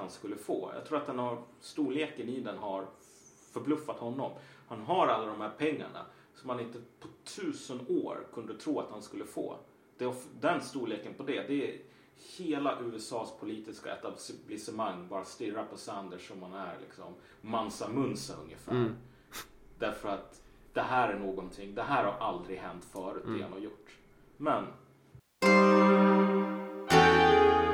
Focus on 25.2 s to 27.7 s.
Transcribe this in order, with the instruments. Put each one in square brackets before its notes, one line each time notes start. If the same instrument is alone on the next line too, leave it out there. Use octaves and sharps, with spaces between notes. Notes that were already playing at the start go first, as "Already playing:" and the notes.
[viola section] G3 D#4 [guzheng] C5 F5
[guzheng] E2 C#4 A4 [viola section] F#4 G5
[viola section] G#4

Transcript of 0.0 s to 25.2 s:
han skulle få. Jag tror att den har, storleken i den har förbluffat honom. Han har alla de här pengarna som han inte på tusen år kunde tro att han skulle få. Det, den storleken på det, det är hela USAs politiska etablissemang bara stirrar på Sanders som han är liksom Mansa Munsa ungefär. Mm. Därför att det här är någonting, det här har aldrig hänt förut, det han har gjort. Men,